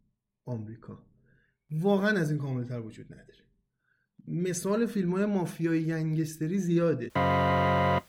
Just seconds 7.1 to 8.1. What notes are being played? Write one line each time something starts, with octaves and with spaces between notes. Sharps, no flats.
F#2 C#3 C5 D#5 F5 B5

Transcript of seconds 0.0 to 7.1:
آمریکا. واقعا از این کاملتر وجود نداره. مثال فیلم های مافیایی گنگستری زیاده.